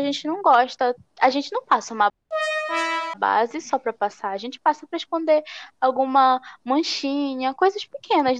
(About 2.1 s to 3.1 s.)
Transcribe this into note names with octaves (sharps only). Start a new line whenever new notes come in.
D#5
E4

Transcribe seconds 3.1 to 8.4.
base só para passar, a gente passa para esconder alguma manchinha, coisas pequenas,